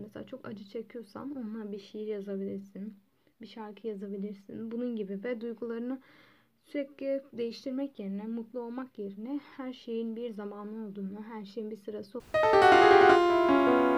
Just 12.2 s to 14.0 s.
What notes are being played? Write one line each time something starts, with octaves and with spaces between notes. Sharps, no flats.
D#5
A4
G4
F#4
F4
G#4
G4
F#4
F4
E4
C#4
B3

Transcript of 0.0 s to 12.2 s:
Mesela çok acı çekiyorsan onunla bir şiir yazabilirsin. Bir şarkı yazabilirsin. Bunun gibi ve duygularını sürekli değiştirmek yerine, mutlu olmak yerine her şeyin bir zamanı olduğunu, her şeyin bir sırası